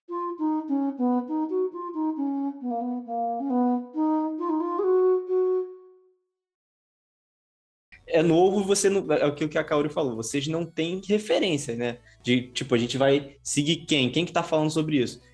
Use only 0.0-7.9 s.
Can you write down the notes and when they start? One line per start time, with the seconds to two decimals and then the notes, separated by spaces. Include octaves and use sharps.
0.09 F4
0.39 D#4
0.68 C#4
0.98 B3
1.28 D#4
1.50 F#4
1.72 F4
1.94 D#4
2.17 C#4
2.61 B3
2.71 A#3
2.81 B3
3.06 A#3
3.40 C#4
3.50 B3
3.94 D#4
4.39 F4
4.49 D#4
4.60 F4
4.79 G#4
4.83 F#4
5.27 F#4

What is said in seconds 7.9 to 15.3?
É novo, você não. É o que a Kaori falou, vocês não têm referência, né? De tipo, a gente vai seguir quem? Quem que tá falando sobre isso?